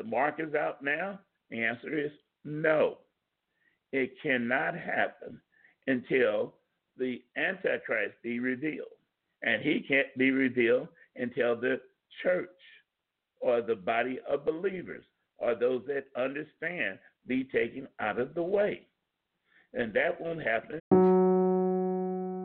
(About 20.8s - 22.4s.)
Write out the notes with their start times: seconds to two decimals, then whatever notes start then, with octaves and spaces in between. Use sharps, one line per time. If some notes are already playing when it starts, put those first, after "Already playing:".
20.91 F#3